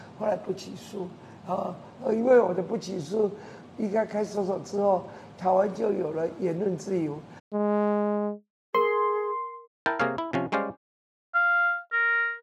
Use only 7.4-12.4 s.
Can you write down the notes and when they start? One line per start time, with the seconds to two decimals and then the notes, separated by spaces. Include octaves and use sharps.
7.53 G#3
8.74 G#4 A#4 C6
9.86 E4 A#4 G5 A5
10.00 C3 A#3 G#4 A#4 C#5 F5
10.18 E4
10.33 C3 F3 C#4
10.52 G3 G#3 C#4 C5 D5 F5
11.35 F5
11.92 A#4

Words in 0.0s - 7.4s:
后来不起诉啊，因为我的不起诉，一该开搜索之后，台湾就有了言论自由，